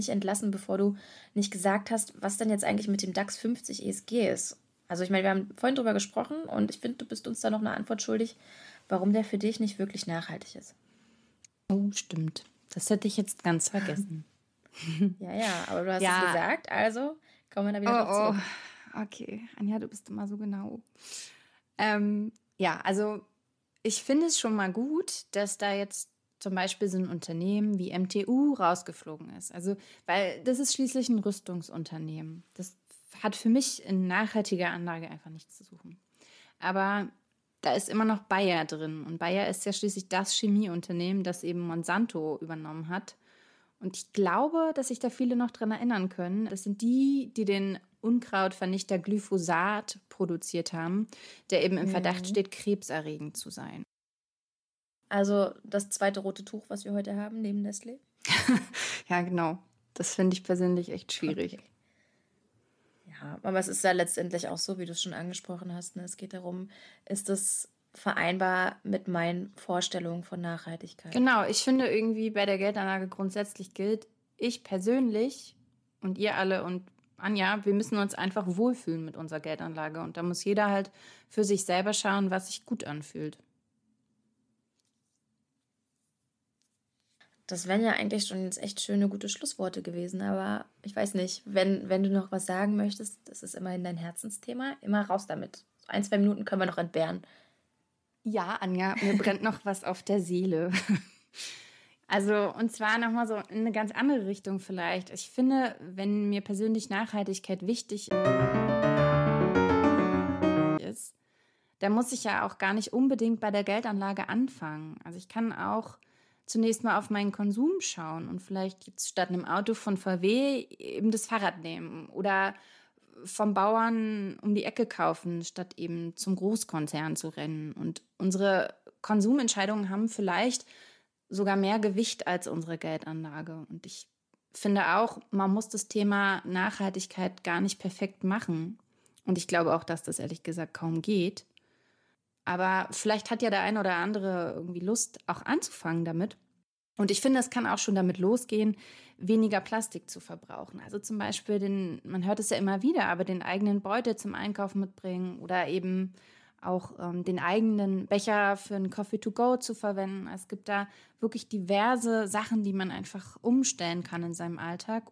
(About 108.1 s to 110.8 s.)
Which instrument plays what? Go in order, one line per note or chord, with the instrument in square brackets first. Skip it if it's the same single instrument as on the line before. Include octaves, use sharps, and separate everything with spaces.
[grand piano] F#3 D5
C3 D#5
C2
A3
A3 D5
D3 D#5
D2 D5
D2
A3
F#3
F#2 A#4
F#2 A4
A3 D4
F#3
F#2
F#2
F#3 D#4
D#3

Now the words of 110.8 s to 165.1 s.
ist, da muss ich ja auch gar nicht unbedingt bei der Geldanlage anfangen. Also ich kann auch zunächst mal auf meinen Konsum schauen und vielleicht jetzt statt einem Auto von VW eben das Fahrrad nehmen oder vom Bauern um die Ecke kaufen, statt eben zum Großkonzern zu rennen. Und unsere Konsumentscheidungen haben vielleicht sogar mehr Gewicht als unsere Geldanlage. Und ich finde auch, man muss das Thema Nachhaltigkeit gar nicht perfekt machen. Und ich glaube auch, dass das ehrlich gesagt kaum geht. Aber vielleicht hat ja der eine oder andere irgendwie Lust, auch anzufangen damit. Und ich finde, es kann auch schon damit losgehen, weniger Plastik zu verbrauchen. Also zum Beispiel den, man hört es ja immer wieder, aber den eigenen Beutel zum Einkaufen mitbringen oder eben auch ähm, den eigenen Becher für einen Coffee to go zu verwenden. Es gibt da wirklich diverse Sachen, die man einfach umstellen kann in seinem Alltag.